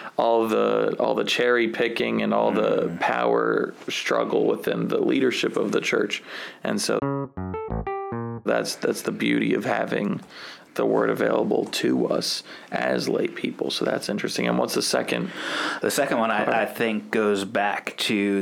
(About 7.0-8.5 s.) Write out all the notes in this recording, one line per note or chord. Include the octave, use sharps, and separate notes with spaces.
C#3
F#2
A4
A1
G4
A#2